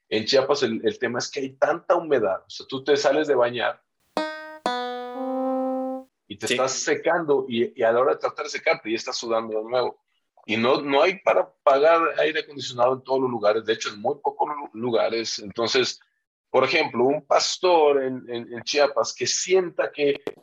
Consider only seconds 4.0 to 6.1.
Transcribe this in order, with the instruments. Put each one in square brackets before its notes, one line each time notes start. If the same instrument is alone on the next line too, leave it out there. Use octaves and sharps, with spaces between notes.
[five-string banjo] D#4
B3
[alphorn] C4